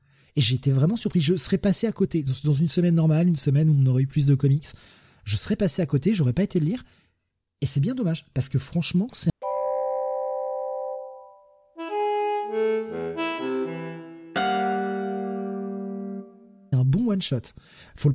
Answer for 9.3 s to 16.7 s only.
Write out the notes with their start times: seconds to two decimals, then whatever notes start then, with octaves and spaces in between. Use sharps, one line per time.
9.42 C5 D5 G5 B5
11.78 E4
11.90 G#4
12.45 A3
12.88 E2
13.15 E4
13.40 C3
13.66 E3
14.36 G3 A#3 F5 F#5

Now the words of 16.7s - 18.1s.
un bon one-shot. Faut le